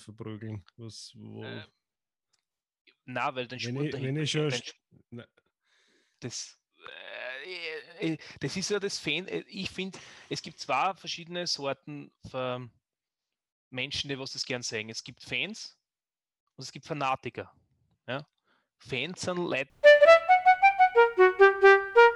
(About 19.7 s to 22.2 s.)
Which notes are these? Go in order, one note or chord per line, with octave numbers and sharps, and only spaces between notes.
D5
D5
E5
F#5
F#5
G5
F#5
A#4
F#4
G4
G4
A#4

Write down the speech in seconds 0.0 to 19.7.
verprügeln. Was, wo, äh, na, weil den Sport ich, wenn ich schon, das, äh, äh, das ist ja das Fan. Äh, ich finde, es gibt zwei verschiedene Sorten von Menschen, die was das gern sehen. Es gibt Fans und es gibt Fanatiker. Ja? Fans sind Leute,